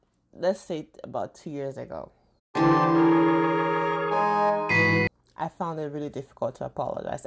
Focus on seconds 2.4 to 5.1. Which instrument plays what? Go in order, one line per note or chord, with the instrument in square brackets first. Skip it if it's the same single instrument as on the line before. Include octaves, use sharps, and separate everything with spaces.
[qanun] D3 E3 [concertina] G4 A5 C6 [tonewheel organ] C5
[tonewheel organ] G#4 C#5 [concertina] A#4
[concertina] G#3 D#4 G#5
[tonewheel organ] G#2 E3 [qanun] F#4 [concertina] B5 [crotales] B6 C7 D#7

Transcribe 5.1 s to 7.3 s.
I found it really difficult to apologize.